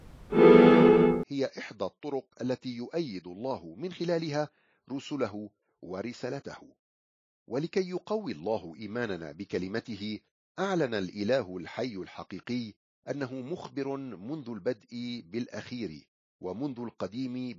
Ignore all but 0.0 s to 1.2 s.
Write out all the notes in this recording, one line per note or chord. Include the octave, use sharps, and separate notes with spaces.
E3 F3 G3 B3 G#4 A4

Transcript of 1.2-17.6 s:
هي إحدى الطرق التي يؤيد الله من خلالها رسله ورسالته. ولكي يقوي الله إيماننا بكلمته أعلن الإله الحي الحقيقي أنه مخبر منذ البدء بالأخير ومنذ القديم